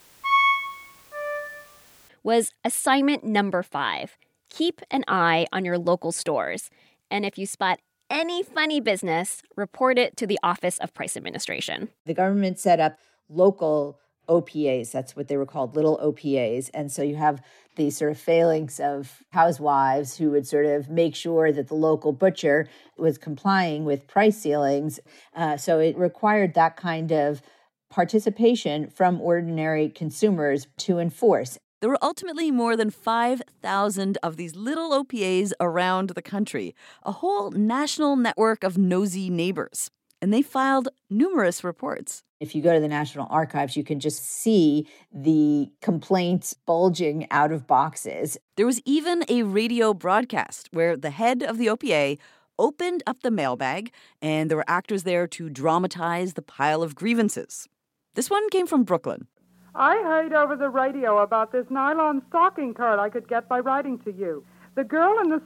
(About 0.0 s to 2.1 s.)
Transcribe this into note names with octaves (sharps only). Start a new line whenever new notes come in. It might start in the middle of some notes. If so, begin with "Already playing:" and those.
C#6
D5